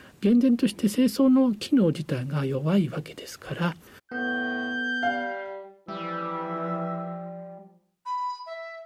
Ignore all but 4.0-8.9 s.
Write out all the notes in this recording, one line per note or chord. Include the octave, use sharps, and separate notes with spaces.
A2 B3 G6
G3 F5
E3 F3 G3 E5
B5
E5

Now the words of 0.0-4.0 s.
厳然として精巣の機能自体が弱いわけですから